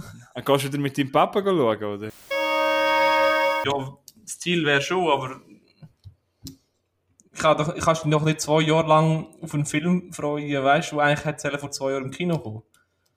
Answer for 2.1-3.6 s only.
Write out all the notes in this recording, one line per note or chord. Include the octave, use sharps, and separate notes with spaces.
D#4 C#5